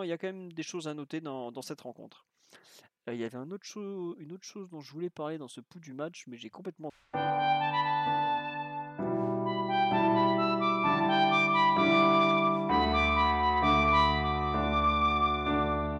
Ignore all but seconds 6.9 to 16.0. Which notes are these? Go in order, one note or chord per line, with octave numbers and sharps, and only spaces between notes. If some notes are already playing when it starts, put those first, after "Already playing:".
D3 B3 D4 G5
G5
A5
B5
A5
D3 B3 D4
B2 G3 E4
B5
G5
B2 G3 E4 A5
B5
E6
D6
D3 G3 E4 A5
G5
D6
B5
D3 G3 E4 D6
D2 D3 A3 B5
D6
B5
B5
B5
D2 D3 A3 D6
B5
D6
D2 D3 A3 D4
D2 D3 A3 D4